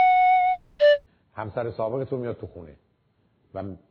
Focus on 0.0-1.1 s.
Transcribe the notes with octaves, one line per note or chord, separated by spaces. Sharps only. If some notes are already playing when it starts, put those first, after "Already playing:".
Already playing: F#5
D5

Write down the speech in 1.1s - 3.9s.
همسر سابقتون میاد تو خونه و